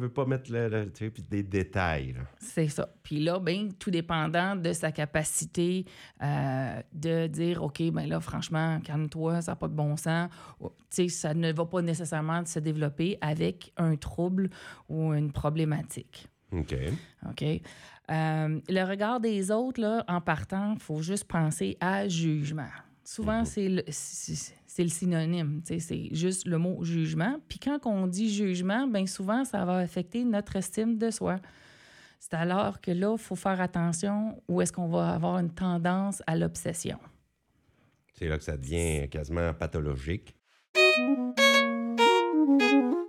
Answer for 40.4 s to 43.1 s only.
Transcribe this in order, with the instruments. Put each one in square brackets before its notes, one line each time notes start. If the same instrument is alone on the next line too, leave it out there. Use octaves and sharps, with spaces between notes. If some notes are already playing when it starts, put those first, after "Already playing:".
[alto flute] F#4 [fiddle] D#5
[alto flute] B3
C#4
B3
[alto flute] A#3 [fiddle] C#5
[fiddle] A#4
[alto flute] F#4
F4
D#4
C#4
[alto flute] B3 [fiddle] G#4
[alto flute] C#4
B3
F4